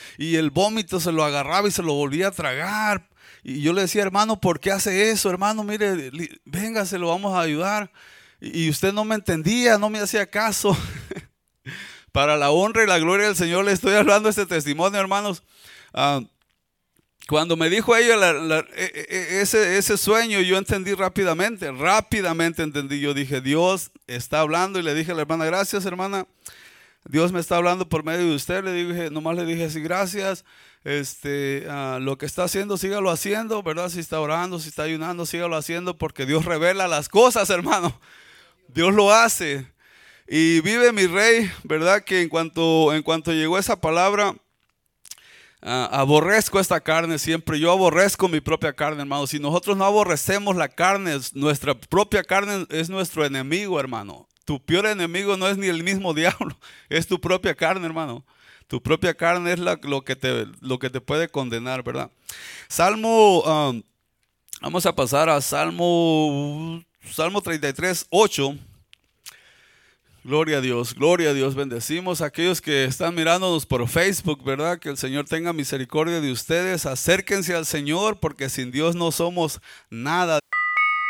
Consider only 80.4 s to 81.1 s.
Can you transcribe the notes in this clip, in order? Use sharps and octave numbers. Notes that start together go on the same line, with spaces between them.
D#6 B6
D#6 C#7